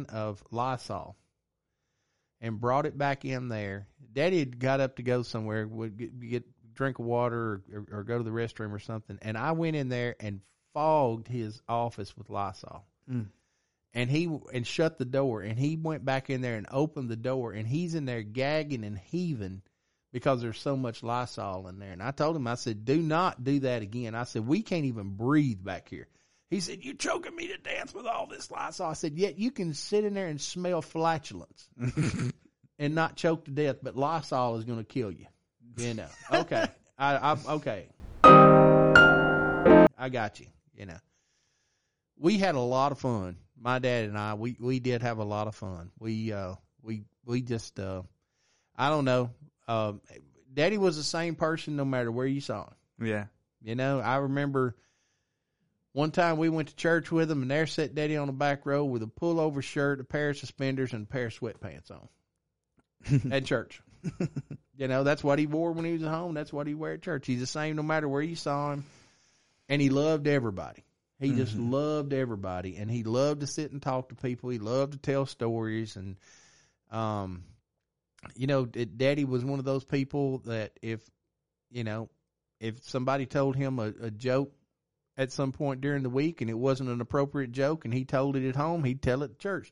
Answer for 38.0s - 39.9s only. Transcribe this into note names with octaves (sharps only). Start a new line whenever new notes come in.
D#3 G3 C4 D#4 D#6
F6
F3 A3 C4 D#4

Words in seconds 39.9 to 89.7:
I got you. You know, we had a lot of fun. My dad and I, we, we did have a lot of fun. We, uh, we, we just, uh, I don't know. Um, Daddy was the same person no matter where you saw him. Yeah. You know, I remember one time we went to church with him and there sat Daddy on the back row with a pullover shirt, a pair of suspenders, and a pair of sweatpants on at church. you know, that's what he wore when he was at home. That's what he wore at church. He's the same no matter where you saw him. And he loved everybody. He mm-hmm. just loved everybody and he loved to sit and talk to people. He loved to tell stories and, um, you know, daddy was one of those people that if, you know, if somebody told him a, a joke at some point during the week and it wasn't an appropriate joke and he told it at home, he'd tell it at church